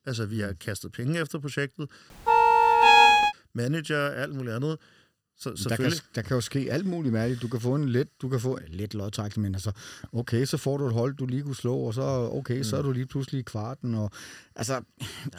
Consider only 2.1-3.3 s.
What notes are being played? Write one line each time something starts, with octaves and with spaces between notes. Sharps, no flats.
A#4 A5
G#5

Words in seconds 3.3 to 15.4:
manager, alt muligt andet. Så, Der kan, der kan jo ske alt muligt mærkeligt. Du kan få en let, du kan få en let lodtrækning, men altså, okay, så får du et hold, du lige kunne slå, og så, okay, mm. så er du lige pludselig i kvarten, og altså, ja.